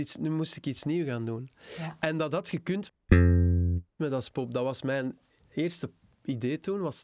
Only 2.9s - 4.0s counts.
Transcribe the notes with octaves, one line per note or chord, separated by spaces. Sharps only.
F2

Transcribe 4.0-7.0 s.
met Daspop. Dat was mijn eerste idee toen, was